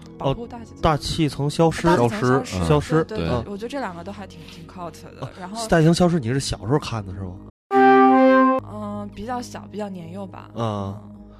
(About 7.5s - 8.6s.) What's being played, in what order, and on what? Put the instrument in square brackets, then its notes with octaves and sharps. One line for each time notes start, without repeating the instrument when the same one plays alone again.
[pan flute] C4 [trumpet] G4
[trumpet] C5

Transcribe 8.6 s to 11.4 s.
嗯，比较小，比较年幼吧。啊嗯